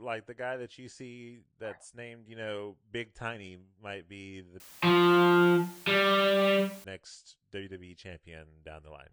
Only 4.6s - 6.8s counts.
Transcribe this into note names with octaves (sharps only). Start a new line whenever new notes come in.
F3
G3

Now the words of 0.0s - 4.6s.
Like the guy that you see that's named, you know, Big Tiny might be the